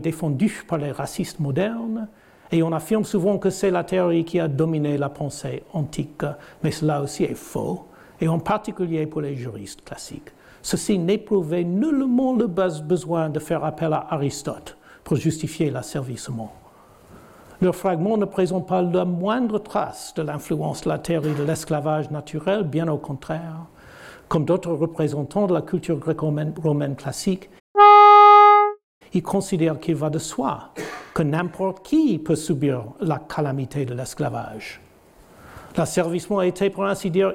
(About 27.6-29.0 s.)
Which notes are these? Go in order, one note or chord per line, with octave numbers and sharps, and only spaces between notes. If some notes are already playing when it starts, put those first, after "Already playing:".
G#4